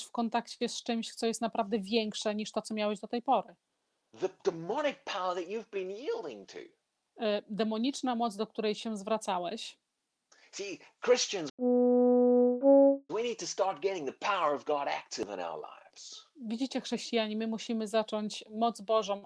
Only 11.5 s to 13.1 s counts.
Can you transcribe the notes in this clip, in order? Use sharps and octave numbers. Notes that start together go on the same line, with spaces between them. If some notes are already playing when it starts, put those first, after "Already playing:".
B3
C#4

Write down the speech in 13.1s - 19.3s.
we need to start getting the power of God active in our lives. Widzicie, chrześcijanie, my musimy zacząć moc Bożą